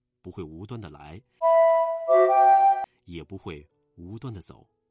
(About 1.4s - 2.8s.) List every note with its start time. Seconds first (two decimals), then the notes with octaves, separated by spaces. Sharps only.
1.42 E5 B5
2.08 F#4 C5 E5 D6
2.29 G5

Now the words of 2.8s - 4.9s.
也不会无端的走，